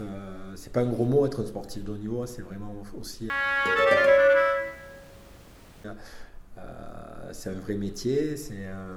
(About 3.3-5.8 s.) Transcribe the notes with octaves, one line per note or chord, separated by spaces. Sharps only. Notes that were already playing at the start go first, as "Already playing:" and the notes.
Already playing: C#4
A#4
A4 C#5
G4
D5
F4
E4 C#5
D4
D4
E4